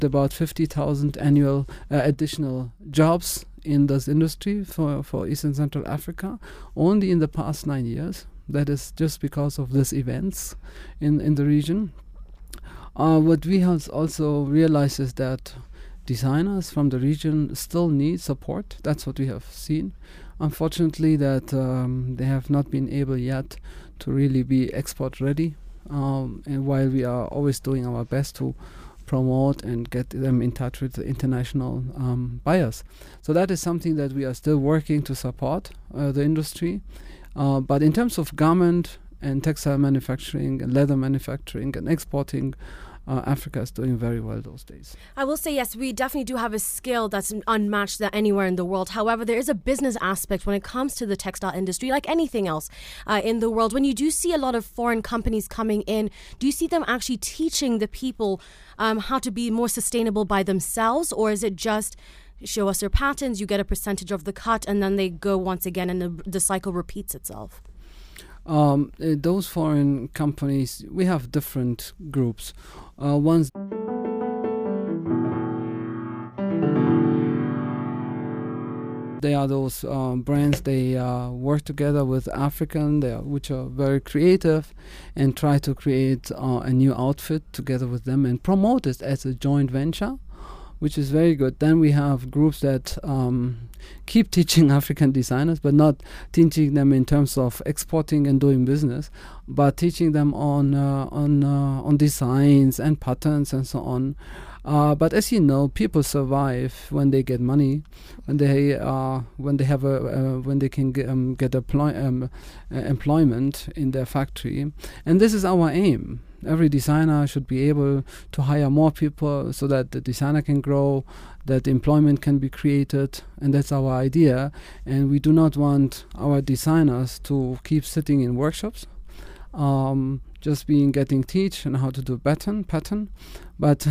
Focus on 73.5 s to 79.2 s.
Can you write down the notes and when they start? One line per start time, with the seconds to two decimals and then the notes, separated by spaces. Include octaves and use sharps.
73.55 G3
73.72 A3
73.88 B3
74.05 A3
74.21 B3
74.44 A3
74.65 G3
74.87 E3
75.06 A2
75.10 B2
75.24 B2
75.32 A2
76.38 G3
76.50 E3
76.62 D3
76.75 B2
76.87 A2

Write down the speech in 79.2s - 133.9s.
they are those um, brands, they uh, work together with African, they are, which are very creative, and try to create uh, a new outfit together with them and promote it as a joint venture which is very good. Then we have groups that um, keep teaching African designers, but not teaching them in terms of exporting and doing business, but teaching them on uh, on uh, on designs and patterns and so on. Uh, but as you know, people survive when they get money, when they uh, when they have a uh, when they can get, um, get um, employment in their factory, and this is our aim every designer should be able to hire more people so that the designer can grow, that employment can be created, and that's our idea. And we do not want our designers to keep sitting in workshops. Um, just being getting teach and how to do pattern pattern but